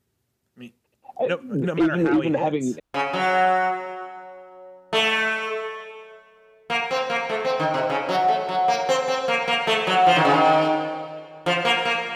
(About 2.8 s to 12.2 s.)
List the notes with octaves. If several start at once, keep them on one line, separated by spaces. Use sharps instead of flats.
C#3
F#3
A3
A#3
C4
A#3
A3
C4
D#3
C3
C#3
F#3
A3
F#3
A#3
C4
C4
A#3
A#3
A3
F#3
F3
D#3
C#3
D#3
F3
A#3
A#3